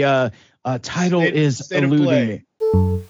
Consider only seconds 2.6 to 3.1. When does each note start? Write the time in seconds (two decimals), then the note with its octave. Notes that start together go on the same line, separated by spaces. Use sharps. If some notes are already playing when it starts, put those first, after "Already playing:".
Already playing: A4
2.74 F#2